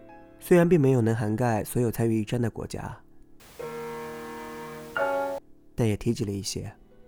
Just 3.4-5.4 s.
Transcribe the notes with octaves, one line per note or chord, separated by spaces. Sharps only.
A#2 D#3 A#4
G3 C#4 F#4 C#5 E5 G#5 A5 F6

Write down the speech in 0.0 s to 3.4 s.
虽然并没有能涵盖所有参与一战的国家。